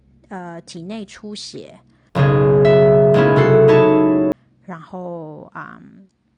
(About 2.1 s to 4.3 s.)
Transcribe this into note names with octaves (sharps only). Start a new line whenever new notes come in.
F#1 B1 C#3 G#4
E5
B1 G#3 A#3 C#4 E4
C3 F#4 A4 C7
D#4 E4 C#5 A5